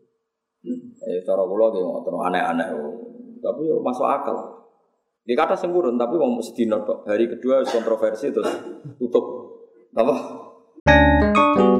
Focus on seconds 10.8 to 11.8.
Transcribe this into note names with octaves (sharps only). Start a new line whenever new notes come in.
D2 C#4 D4 G#5 A#6
G#3
D4 C#6 D#6
G3 B3 F#4 G#4